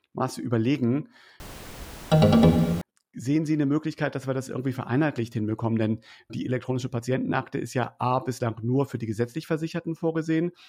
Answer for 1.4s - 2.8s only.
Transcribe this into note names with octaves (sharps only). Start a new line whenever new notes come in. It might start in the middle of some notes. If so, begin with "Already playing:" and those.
D#3
G#2
A#2
E2